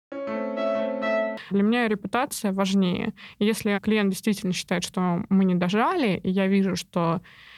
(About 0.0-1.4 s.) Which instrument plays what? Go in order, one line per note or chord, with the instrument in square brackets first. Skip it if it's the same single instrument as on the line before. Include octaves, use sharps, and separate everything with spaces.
[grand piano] C#4
A3
C4
[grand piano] C#4 [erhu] E5
[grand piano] A3
C4
[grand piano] A3 [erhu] E5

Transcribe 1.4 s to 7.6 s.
Для меня репутация важнее. И если клиент действительно считает, что мы не дожали, и я вижу, что